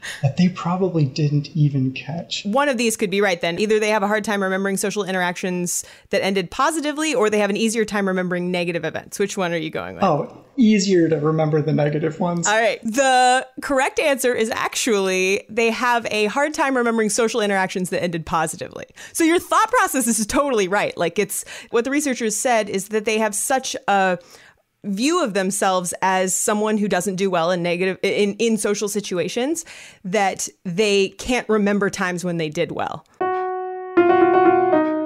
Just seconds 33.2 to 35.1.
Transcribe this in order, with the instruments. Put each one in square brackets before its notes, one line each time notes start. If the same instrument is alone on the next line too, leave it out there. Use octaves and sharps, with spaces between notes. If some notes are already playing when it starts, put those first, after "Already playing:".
[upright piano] F#4
F4
F#4
F4
F#4
F4
D#4